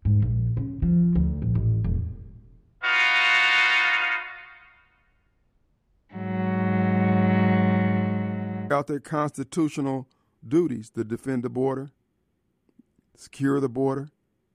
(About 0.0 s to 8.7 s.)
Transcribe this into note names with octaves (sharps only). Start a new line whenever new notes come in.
G#2
A#1
C#3
F3
D2
A#1
A1
E1
D#4 F4 F#4 B4 F5
G#2 F#3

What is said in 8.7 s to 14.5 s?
out their constitutional duties to defend the border, secure the border?